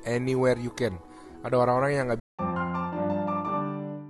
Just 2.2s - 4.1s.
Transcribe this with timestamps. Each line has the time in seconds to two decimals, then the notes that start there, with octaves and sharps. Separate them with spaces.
2.39 F2 F3 C4 A5 D6
2.56 C6 F6
2.74 A5 D6
2.92 G2 F3 D4 A5
3.10 A5
3.27 A5 D6
3.45 D3 G3 D4 A5 D6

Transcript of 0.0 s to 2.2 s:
anywhere you can. Ada orang-orang yang nggak